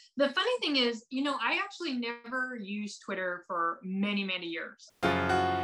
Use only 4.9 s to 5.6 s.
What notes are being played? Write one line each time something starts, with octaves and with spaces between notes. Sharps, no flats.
F#2 C#3 F3 F4
F#4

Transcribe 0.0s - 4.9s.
The funny thing is, you know, I actually never used Twitter for many, many years.